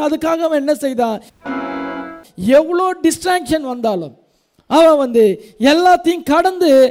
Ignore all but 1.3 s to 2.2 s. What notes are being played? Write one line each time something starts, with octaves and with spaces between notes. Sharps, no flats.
F#2 A#3 C4 C#4 E4 A#4 B4 F5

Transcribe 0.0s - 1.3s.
அதுக்காக அவன் என்ன செய்தான்?